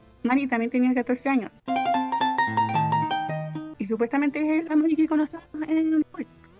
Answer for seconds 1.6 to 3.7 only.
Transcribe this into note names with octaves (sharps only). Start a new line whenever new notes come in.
C4 F5
G5
F5
C4 A5
A#5
C4 A5
A#5
A2
A#5
G5
D#3 A5
A#5
D#4
G5
D#3 D#5
D#4